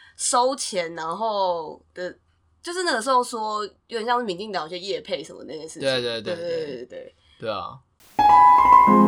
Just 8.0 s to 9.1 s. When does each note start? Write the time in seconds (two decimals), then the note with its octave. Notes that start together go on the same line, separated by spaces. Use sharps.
8.19 G#5
8.29 B5
8.58 C6
8.65 B5
8.73 C6
8.87 F3 G#3 C4